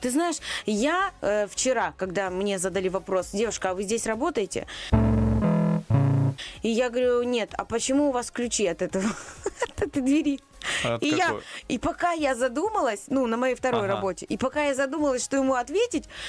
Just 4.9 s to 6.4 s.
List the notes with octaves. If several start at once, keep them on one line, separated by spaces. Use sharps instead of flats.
C2 A2 A3 D4
E3 G#3
A2 C#3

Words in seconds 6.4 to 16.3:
И я говорю, нет, а почему у вас ключи от этого, от этой двери? От и, я, и пока я задумалась, ну, на моей второй Ага. работе, и пока я задумалась, что ему ответить,